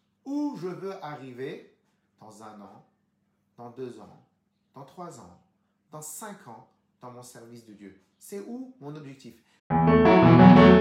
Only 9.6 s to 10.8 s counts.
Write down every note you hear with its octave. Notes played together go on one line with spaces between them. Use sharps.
E2
A3
F#3 E4
B2 E3
E2 F#3
F#3 A3